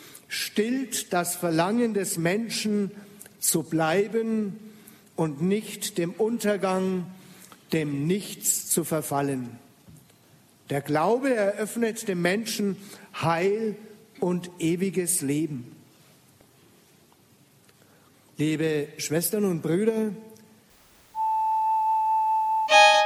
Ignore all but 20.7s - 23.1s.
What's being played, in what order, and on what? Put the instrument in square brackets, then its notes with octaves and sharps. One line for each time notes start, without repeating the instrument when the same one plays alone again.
[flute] A5
[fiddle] D#5 G#5 [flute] A5